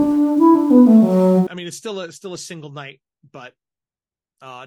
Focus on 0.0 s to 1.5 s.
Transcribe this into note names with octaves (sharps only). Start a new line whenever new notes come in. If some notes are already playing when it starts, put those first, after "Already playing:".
Already playing: D4
E4
D4
B3
A3
F#3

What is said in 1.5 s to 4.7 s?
I mean, it's still a still a single night, but uh,